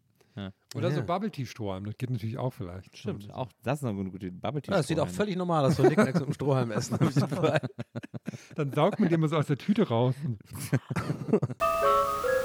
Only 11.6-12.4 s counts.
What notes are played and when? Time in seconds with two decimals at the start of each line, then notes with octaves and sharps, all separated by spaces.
11.61 E5 D6 D#6 E7
11.82 G#4 C#5 C#6 E6
12.07 D#6
12.24 B4 C5 G#6